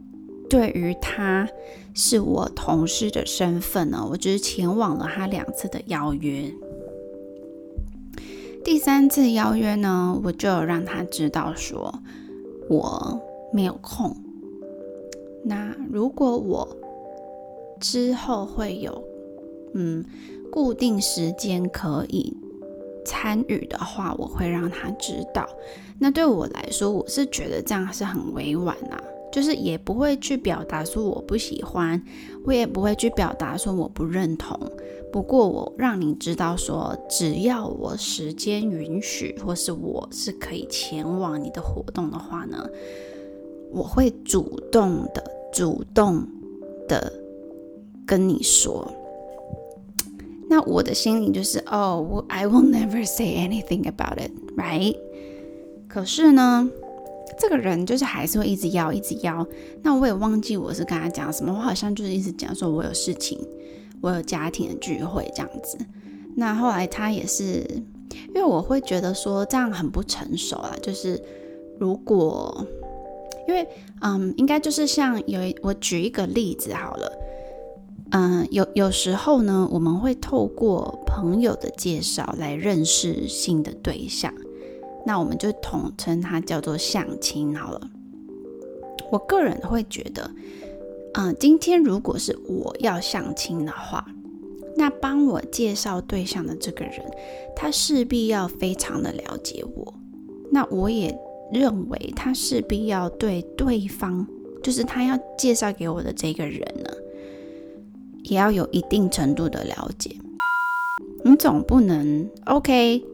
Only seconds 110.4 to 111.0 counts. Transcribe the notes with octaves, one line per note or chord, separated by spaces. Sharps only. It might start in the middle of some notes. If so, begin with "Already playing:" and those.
Already playing: B5 F6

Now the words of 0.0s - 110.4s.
对于他是我同事的身份呢，我就是前往了他两次的邀约。第三次邀约呢，我就让他知道说我没有空。那如果我之后会有嗯固定时间可以。参与的话，我会让他知道。那对我来说，我是觉得这样是很委婉啊，就是也不会去表达说我不喜欢，我也不会去表达说我不认同。不过我让你知道说，只要我时间允许，或是我是可以前往你的活动的话呢，我会主动的、主动的跟你说。那我的心里就是哦我，I will never say anything about it, right？可是呢，这个人就是还是会一直要，一直要。那我也忘记我是跟他讲什么，我好像就是一直讲说我有事情，我有家庭的聚会这样子。那后来他也是，因为我会觉得说这样很不成熟啦。就是如果，因为嗯，应该就是像有我举一个例子好了。嗯，有有时候呢，我们会透过朋友的介绍来认识新的对象，那我们就统称它叫做相亲好了。我个人会觉得，嗯，今天如果是我要相亲的话，那帮我介绍对象的这个人，他势必要非常的了解我，那我也认为他势必要对对方，就是他要介绍给我的这个人呢。也要有一定程度的了解，